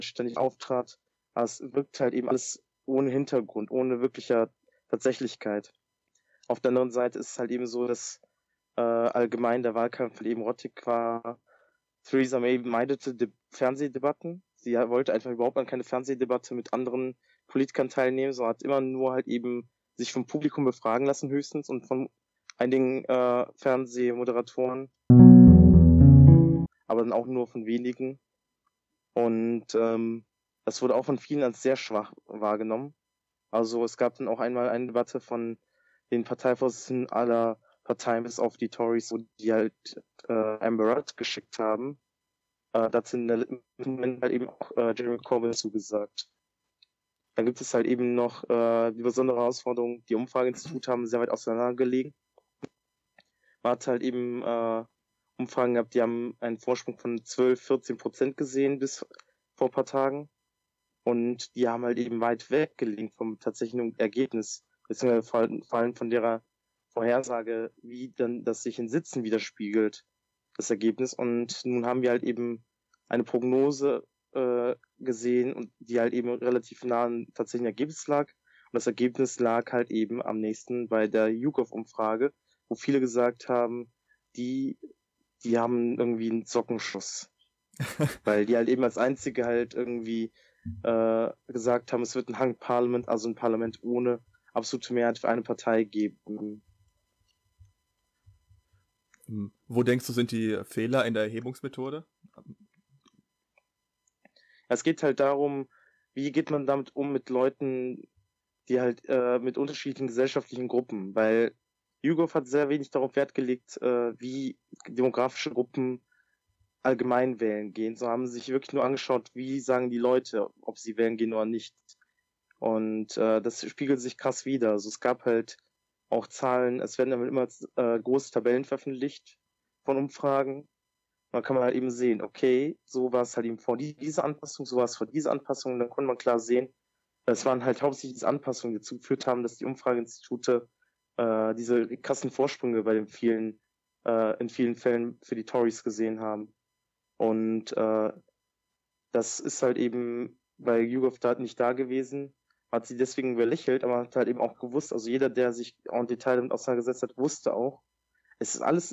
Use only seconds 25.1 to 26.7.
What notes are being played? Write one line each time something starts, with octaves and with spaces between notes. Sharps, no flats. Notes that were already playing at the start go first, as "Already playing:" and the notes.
Already playing: B2
F#3
E2
E2
C#3
E3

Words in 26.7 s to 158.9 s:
aber dann auch nur von wenigen. Und ähm, das wurde auch von vielen als sehr schwach wahrgenommen. Also es gab dann auch einmal eine Debatte von den Parteivorsitzenden aller Parteien bis auf die Tories, die halt äh, Amber Rudd geschickt haben. Äh, dazu in der Moment halt eben auch äh, Jeremy Corbyn zugesagt. Dann gibt es halt eben noch äh, die besondere Herausforderung, die Umfrageinstitute haben sehr weit auseinandergelegen. Man hat halt eben äh, Umfragen gehabt, die haben einen Vorsprung von 12, 14 Prozent gesehen bis vor paar Tagen. Und die haben halt eben weit weg gelegen vom tatsächlichen Ergebnis, beziehungsweise vor allem von der Vorhersage, wie dann das sich in Sitzen widerspiegelt, das Ergebnis. Und nun haben wir halt eben eine Prognose äh, gesehen und die halt eben relativ nah an tatsächlichen Ergebnis lag. Und das Ergebnis lag halt eben am nächsten bei der YouGov-Umfrage, wo viele gesagt haben, die, die haben irgendwie einen Sockenschuss. Weil die halt eben als einzige halt irgendwie äh, gesagt haben, es wird ein Hang Parliament, also ein Parlament ohne absolute Mehrheit für eine Partei geben. Wo denkst du, sind die Fehler in der Erhebungsmethode? Es geht halt darum, wie geht man damit um mit Leuten, die halt äh, mit unterschiedlichen gesellschaftlichen Gruppen, weil YouGov hat sehr wenig darauf Wert gelegt, äh, wie demografische Gruppen allgemein wählen gehen. So haben sie sich wirklich nur angeschaut, wie sagen die Leute, ob sie wählen gehen oder nicht. Und äh, das spiegelt sich krass wieder. Also es gab halt auch Zahlen, es werden immer äh, große Tabellen veröffentlicht von Umfragen. Man kann man halt eben sehen, okay, so war es halt eben vor dieser Anpassung, so war es vor dieser Anpassung, dann konnte man klar sehen, es waren halt hauptsächlich diese Anpassungen, die dazu geführt haben, dass die Umfrageinstitute äh, diese krassen Vorsprünge bei den vielen, äh, in vielen Fällen für die Tories gesehen haben. Und äh, das ist halt eben bei YouGov da nicht da gewesen, hat sie deswegen belächelt, aber hat halt eben auch gewusst, also jeder, der sich en Detail damit auseinandergesetzt hat, wusste auch, es ist alles